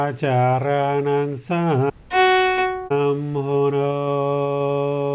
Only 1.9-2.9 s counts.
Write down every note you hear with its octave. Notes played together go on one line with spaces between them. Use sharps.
F#4